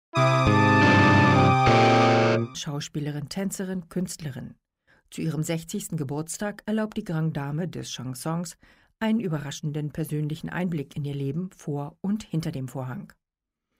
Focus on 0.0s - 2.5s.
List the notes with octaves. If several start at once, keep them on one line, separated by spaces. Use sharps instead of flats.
C3 E4 D6 D#6
G#2 A5
G2 F3 D4
G5
A#2 A4 C#5 D#5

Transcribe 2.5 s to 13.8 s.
Schauspielerin, Tänzerin, Künstlerin. Zu ihrem 60. Geburtstag erlaubt die Grand Dame des Chansons einen überraschenden persönlichen Einblick in ihr Leben vor und hinter dem Vorhang.